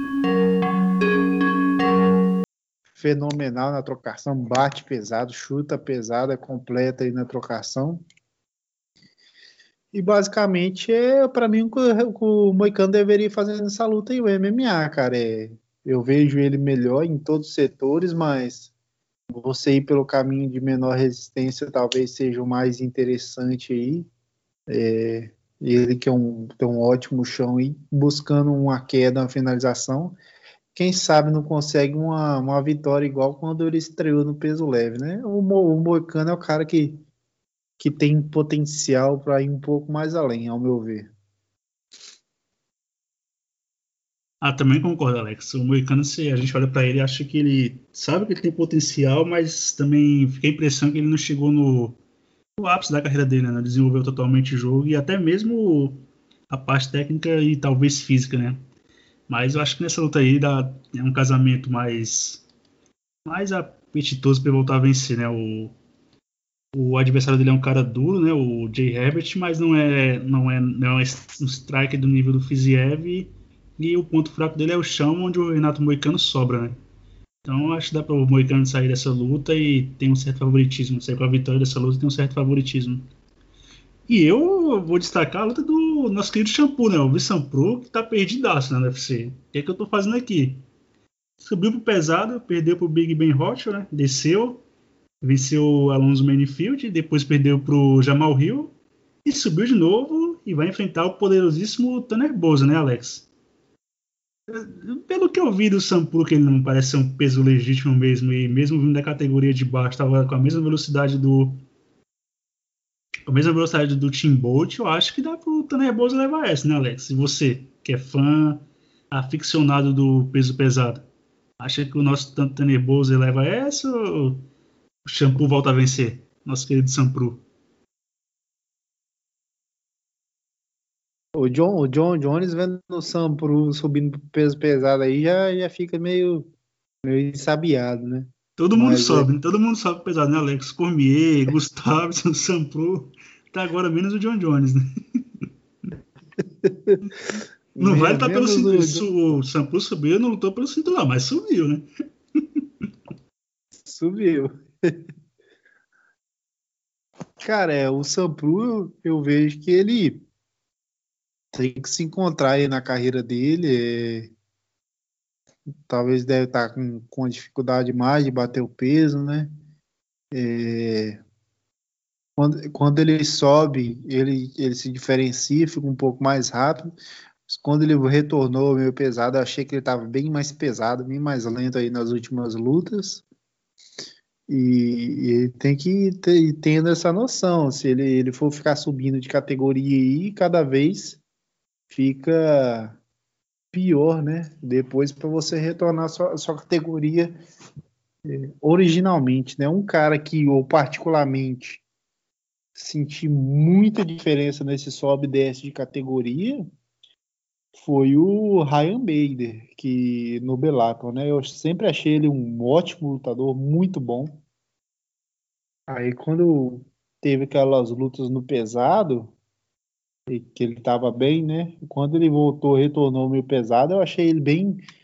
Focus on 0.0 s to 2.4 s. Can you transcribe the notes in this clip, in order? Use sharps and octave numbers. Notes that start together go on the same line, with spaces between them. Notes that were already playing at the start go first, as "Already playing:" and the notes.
Already playing: C#4
F#3 A#4
F#3
C#4 G#4
C#4
F#3 A#4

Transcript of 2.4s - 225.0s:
fenomenal na trocação, bate pesado, chuta pesado, é completa aí na trocação. E basicamente é para mim o que o Moicano deveria fazer nessa luta aí, o MMA, cara. É, eu vejo ele melhor em todos os setores, mas você ir pelo caminho de menor resistência talvez seja o mais interessante aí. É, ele que é um, tem um ótimo chão aí, buscando uma queda, uma finalização. Quem sabe não consegue uma, uma vitória igual quando ele estreou no peso leve, né? O, o Moicano é o cara que, que tem potencial para ir um pouco mais além, ao meu ver. Ah, também concordo, Alex. O Moicano, se a gente olha para ele, acha que ele sabe que ele tem potencial, mas também fica a impressão que ele não chegou no, no ápice da carreira dele, né? Não desenvolveu totalmente o jogo e até mesmo a parte técnica e talvez física, né? Mas eu acho que nessa luta aí dá, é um casamento mais mais apetitoso para voltar a vencer, né? O, o adversário dele é um cara duro, né? O Jay Herbert, mas não é não é não é um striker do nível do Fiziev e o ponto fraco dele é o chão, onde o Renato Moicano sobra, né? Então acho que dá para o Moicano sair dessa luta e tem um certo favoritismo. Sair com a vitória dessa luta tem um certo favoritismo. E eu vou destacar a luta do nosso querido Shampoo, né? O Vissan Pro, que tá perdidaço na UFC. O que é que eu tô fazendo aqui? Subiu pro pesado, perdeu pro Big Ben Rothschild, né? Desceu, venceu o Alonso Manifield, depois perdeu pro Jamal Hill e subiu de novo e vai enfrentar o poderosíssimo Tanner Boza, né, Alex? Pelo que eu vi do Sampuro, que ele não parece ser um peso legítimo mesmo, e mesmo vindo da categoria de baixo, estava com a mesma velocidade do. A mesma velocidade do Tim Bolt, eu acho que dá pro Tanner Boza levar essa, né, Alex? E você, que é fã aficionado do peso pesado, acha que o nosso Tanner Boza leva essa ou o Shampoo volta a vencer? Nosso querido Sampuro. O John, o John Jones vendo o Sam pro subindo peso pesado aí já, já fica meio, meio ensabiado, né? Todo mundo Mas, sobe, é... todo mundo sobe pesado, né? Alex Cormier, Gustavo, Sam Pro, até agora menos o John Jones, né? Não vai estar pelo cinturão. O Sam Pro subiu, não lutou pelo cinturão, mas subiu, né? Subiu. Cara, é, o Sampru, eu vejo que ele tem que se encontrar aí na carreira dele. É... Talvez deve estar tá com, com dificuldade mais de bater o peso, né? É... Quando, quando ele sobe, ele, ele se diferencia, fica um pouco mais rápido. Quando ele retornou meio pesado, eu achei que ele estava bem mais pesado, bem mais lento aí nas últimas lutas. E, tem que ter tendo essa noção. Se ele, ele for ficar subindo de categoria aí, cada vez fica pior, né? Depois para você retornar à sua, sua categoria é, originalmente, né? Um cara que eu particularmente senti muita diferença nesse sobe e desce de categoria foi o Ryan Bader, que no Bellator, né? Eu sempre achei ele um ótimo lutador, muito bom. Aí quando teve aquelas lutas no pesado, que ele estava bem, né? Quando ele voltou, retornou meio pesado, eu achei ele bem,